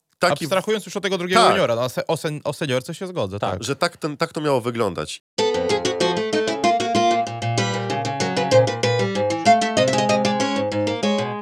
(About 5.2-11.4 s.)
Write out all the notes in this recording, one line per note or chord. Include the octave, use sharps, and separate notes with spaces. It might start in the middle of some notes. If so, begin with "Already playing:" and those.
B3 A4
F2
F2 G#4
F2 F#4
F3 F#4
A3
A3 D#4
C#3 E4
A#3 F4
A#3 F#4
A#3 F4
A#2
A#2
A#2
G3 B4
A#2
C#3
C#3
F#3 A#4
C#3 B4
A#2 C5
A#2 B4
A#2 B4
G3
G#2
E3
A3 F5
A3 E5
C3 D#5
E5
G#3
D#5
C3 D#5
G#3 D5
C#4 C#5
G#2
G#2
A#3
G#3 C#5
B2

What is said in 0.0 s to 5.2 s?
taki... Abstrahując już od tego drugiego Tak. juniora, no, o, se, o, sen, o seniorce się zgodzę, tak. Tak. że tak, ten, tak to miało wyglądać.